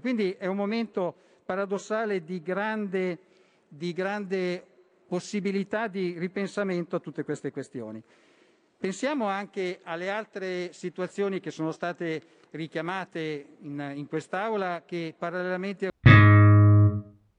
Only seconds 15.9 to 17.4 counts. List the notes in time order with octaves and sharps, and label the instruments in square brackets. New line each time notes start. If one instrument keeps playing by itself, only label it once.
[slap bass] G#2